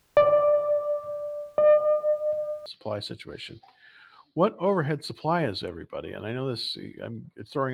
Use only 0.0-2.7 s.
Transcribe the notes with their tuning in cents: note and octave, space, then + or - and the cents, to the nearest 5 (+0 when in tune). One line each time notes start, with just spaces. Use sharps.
D5 +5
D5 +45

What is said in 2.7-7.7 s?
supply situation. What overhead supply is, everybody? And I know this, I'm throwing